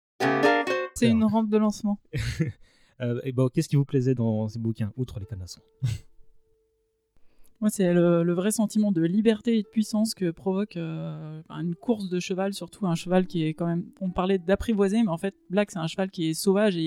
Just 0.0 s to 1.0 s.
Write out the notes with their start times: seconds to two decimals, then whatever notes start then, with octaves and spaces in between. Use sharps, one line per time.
0.20 C#3 A3 B3 G4
0.43 D4 G#4 A#4 F5
0.67 F#4 C5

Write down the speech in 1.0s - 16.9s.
C'est une rampe de lancement. Euh, et bon, qu'est-ce qui vous plaisait dans ces bouquins, outre les canassons? Moi, c'est le, le vrai sentiment de liberté et de puissance que provoque euh, enfin, une course de cheval, surtout un cheval qui est quand même. On parlait d'apprivoiser, mais en fait, Black, c'est un cheval qui est sauvage et il